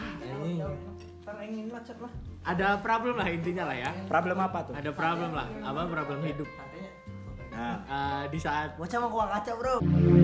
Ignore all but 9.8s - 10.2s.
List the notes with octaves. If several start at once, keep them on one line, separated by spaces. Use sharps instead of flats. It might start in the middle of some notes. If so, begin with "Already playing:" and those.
Already playing: F2 D3 F3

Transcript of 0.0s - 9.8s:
Ini Ntar ingin macet lah. ada problem lah intinya lah ya. Problem apa tuh? Ada problem lah. Apa problem hidup? Katanya. Nah. Eh, di saat Bocah mau gua kaca bro.